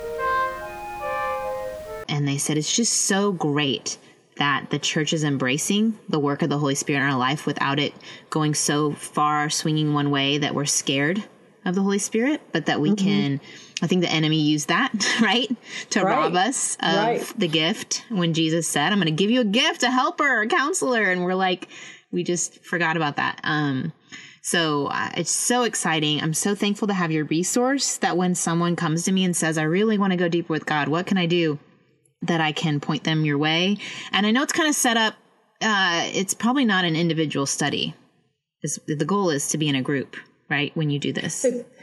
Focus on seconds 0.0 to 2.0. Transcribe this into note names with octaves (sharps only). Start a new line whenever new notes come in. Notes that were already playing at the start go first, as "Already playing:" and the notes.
Already playing: A#4 D#5
F4 C5
G#5
C5 D5
D#5
A4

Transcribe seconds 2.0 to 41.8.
And they said it's just so great that the church is embracing the work of the Holy Spirit in our life without it going so far swinging one way that we're scared of the Holy Spirit, but that we mm-hmm. can. I think the enemy used that, right? To right. rob us of right. the gift when Jesus said, I'm going to give you a gift, a helper, a counselor. And we're like, we just forgot about that. Um, so uh, it's so exciting. I'm so thankful to have your resource that when someone comes to me and says, I really want to go deeper with God, what can I do? That I can point them your way. And I know it's kind of set up, uh, it's probably not an individual study. It's, the goal is to be in a group, right? When you do this. The,